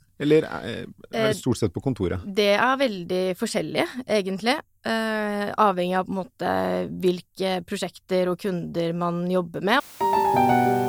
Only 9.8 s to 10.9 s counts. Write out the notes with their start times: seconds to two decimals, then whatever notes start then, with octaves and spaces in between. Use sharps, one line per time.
10.01 G3 A#5
10.13 G3 A5
10.25 G#5
10.33 B2 G5
10.49 B2 F#5
10.66 G3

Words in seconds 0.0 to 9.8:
Eller er det eh, stort sett på kontoret? Det er veldig forskjellig, egentlig. Eh, avhengig av på en måte hvilke prosjekter og kunder man jobber med.